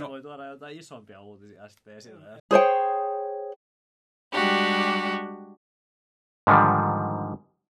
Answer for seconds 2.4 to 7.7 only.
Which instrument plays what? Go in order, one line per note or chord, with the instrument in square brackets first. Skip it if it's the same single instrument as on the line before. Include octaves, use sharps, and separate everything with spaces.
[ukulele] G#4 C5 C#5 G5
[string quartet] G3 G#3 D4 F#4 G4
[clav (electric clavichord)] G#2 D3 D#3 F3 G3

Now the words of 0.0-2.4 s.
no, voi tuoda jotain isompia uutisia sitten esille.